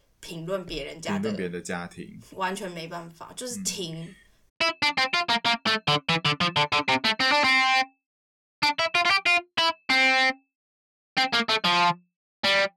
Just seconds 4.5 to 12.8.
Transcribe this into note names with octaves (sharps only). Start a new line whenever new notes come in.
E4
D4
C4
F4
A#3
A#3
A3
D3
E3
D3
F3
D3
D3
C3
A3
C4
D4
C4
D4
E4
F4
F4
G4
F4
E4
C4
C4
A#3
A3
F3
G3